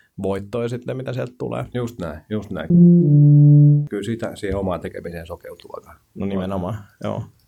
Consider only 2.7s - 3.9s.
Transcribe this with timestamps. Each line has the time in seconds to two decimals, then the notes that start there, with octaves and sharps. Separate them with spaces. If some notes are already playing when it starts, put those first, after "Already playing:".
Already playing: F3
3.01 D3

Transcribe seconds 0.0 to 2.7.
voittoja sitten, mitä sieltä tulee. Just näin, just näin.